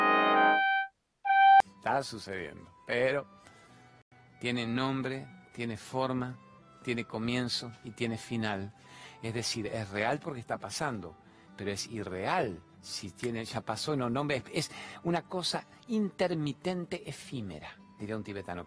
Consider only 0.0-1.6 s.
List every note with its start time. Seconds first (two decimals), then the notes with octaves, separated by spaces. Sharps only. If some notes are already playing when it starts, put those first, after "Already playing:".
Already playing: F#2 D#3 G#3 C4 D#4 D#5
0.34 G5
1.27 G5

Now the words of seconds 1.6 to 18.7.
está sucediendo. Pero tiene nombre, tiene forma, tiene comienzo y tiene final. Es decir, es real porque está pasando, pero es irreal si tiene, ya pasó, no nombre. Es una cosa intermitente, efímera, diría un tibetano.